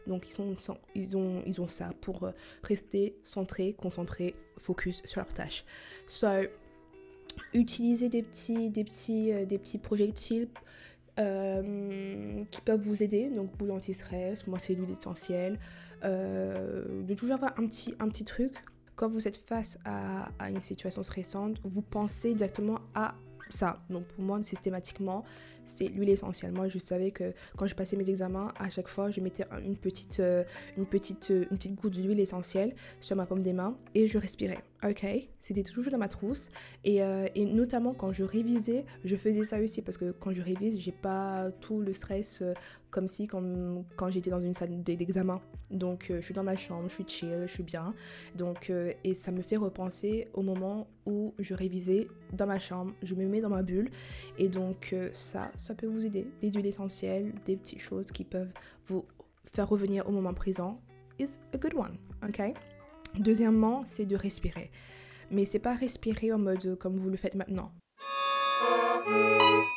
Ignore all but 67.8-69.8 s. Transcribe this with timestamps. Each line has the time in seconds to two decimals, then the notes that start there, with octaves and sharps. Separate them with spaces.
68.03 C#5 D#6 A6
68.59 A#3 B3 F4
69.05 A2 G#4 D#6
69.40 B5